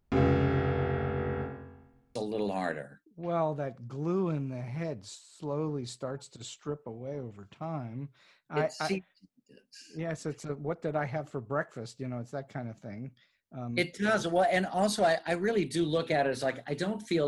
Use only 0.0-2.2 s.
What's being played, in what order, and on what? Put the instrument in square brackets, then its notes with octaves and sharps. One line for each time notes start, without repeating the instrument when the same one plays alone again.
[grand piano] F1 C#2